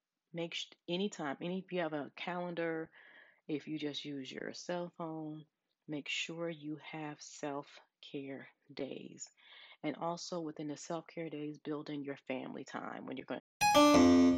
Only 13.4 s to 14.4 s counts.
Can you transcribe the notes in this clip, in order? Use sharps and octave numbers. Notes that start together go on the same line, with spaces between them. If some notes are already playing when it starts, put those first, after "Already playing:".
G#5
D4
F2